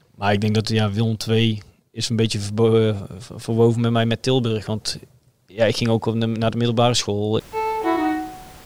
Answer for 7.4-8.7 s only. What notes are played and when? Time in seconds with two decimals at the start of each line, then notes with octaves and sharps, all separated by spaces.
7.53 A4
7.84 E4 F#4
7.97 D#4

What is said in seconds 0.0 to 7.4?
Maar ik denk dat ja, Willem 2 is een beetje verwoven met mij met Tilburg. Want ja, ik ging ook op de, naar de middelbare school.